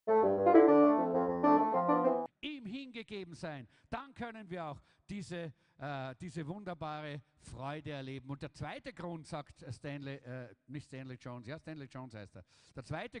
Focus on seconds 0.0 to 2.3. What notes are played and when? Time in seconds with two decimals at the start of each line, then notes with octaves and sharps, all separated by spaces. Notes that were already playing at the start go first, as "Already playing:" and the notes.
0.08 A3
0.23 G2
0.38 G2
0.45 F4
0.54 D3 E4
0.68 D3 D4
0.84 A3
0.98 F2
1.14 F2
1.29 F2
1.44 A3 D4
1.59 A3
1.74 F3 C4
1.89 B3 D4
2.04 E3 C4